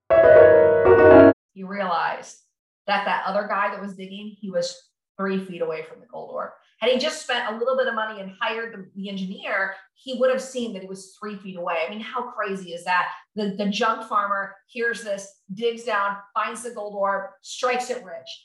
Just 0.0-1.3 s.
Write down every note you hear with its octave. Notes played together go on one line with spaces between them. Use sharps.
C#5 E5
B4 D#5
A#4 C#5
F#4 A#4
D#4 F#4
C#4 E4